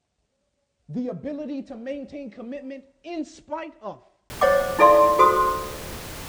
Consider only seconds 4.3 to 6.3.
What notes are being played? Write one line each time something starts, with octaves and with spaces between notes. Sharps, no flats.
C5 C#5 D#5 F#5 D6
D#4 E4 A4 D5 F5 C6
F#4 A4 C5 C6 D#6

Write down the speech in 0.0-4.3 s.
The ability to maintain commitment in spite of